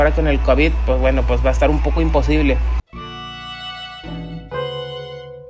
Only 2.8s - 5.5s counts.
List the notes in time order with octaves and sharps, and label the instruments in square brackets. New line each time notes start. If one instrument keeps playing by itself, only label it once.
[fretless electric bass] A#1 D3 [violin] E5 F#5 [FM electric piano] C#6 D6
[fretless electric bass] G#1 B2 C#4 [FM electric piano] E3 D4
[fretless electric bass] D2 C#3 [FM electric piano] G#4 [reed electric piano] B4 C5 [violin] F#5 C6